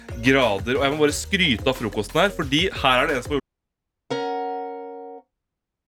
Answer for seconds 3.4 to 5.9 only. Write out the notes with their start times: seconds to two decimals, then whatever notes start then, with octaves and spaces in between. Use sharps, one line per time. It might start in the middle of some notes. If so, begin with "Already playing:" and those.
4.10 C#4 A#4 F#5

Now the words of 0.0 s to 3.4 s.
grader. Og jeg må bare skryte av frokosten her, fordi her er det en som har